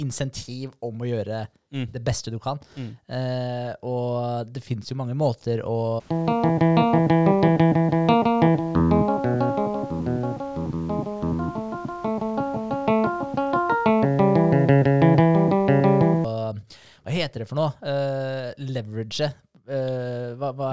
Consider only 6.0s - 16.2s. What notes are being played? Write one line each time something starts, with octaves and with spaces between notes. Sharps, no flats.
E3
A#3
E3
E3
A#3
E3
E3
G3
E3
E3
E3
E3
A#3
A#3
E3
E3
E2
G#3
C#4
B2
C#4
G#3
C#4
E2
B2
C#4
C#4
E2
E2
G#3
G#3
E2
F4
A3
F4
F4
A3
A3
C#4
A3
C#4
A3
F4
C#4
C#4
F4
A#4
A3
C#3
G3
E3
C#3
C#3
C#3
E3
E3
G3
G3
C#3
G3
E3